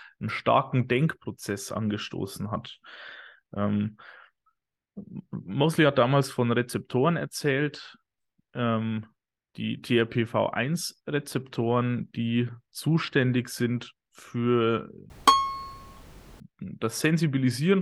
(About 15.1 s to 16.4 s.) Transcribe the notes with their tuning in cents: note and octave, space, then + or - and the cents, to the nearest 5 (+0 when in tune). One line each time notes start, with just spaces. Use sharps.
C#6 -30